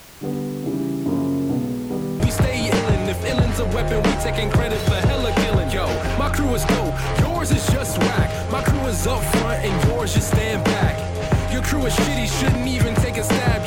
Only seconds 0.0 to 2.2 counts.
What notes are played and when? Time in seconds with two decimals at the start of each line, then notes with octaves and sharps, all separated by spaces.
0.21 D3 G3 B3
0.64 C#3 E3 G3
1.06 F#2 C#3 F3 A#3
1.49 B1 B2 G#3 B3
1.90 D#3 G3 B3